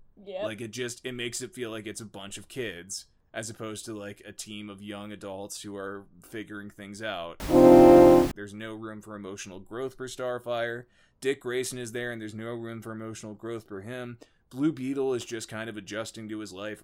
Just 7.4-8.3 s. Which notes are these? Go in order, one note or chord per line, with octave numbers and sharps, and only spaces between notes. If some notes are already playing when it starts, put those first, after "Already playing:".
C3 F3 C4 D4 D#4 F4